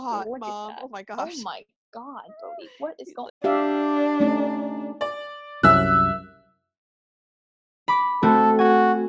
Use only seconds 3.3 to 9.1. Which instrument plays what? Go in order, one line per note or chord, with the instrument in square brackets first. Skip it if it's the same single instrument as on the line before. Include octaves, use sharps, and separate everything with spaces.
[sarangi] D4 [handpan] G4 E5 F5
[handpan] A3 C#4 D#4
[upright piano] D5
[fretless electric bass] C2 F#2 [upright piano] E5 E6 F#6
[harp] B5 D6
[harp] A3 C4 F#4 [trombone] A4
[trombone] F#4 [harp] G#5